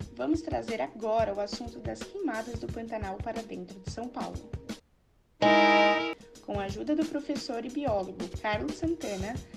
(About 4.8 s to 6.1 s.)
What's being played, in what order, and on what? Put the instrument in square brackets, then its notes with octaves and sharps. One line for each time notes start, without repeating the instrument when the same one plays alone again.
[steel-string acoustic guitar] G#3 [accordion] D#4 A#5 [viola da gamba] E4 A#4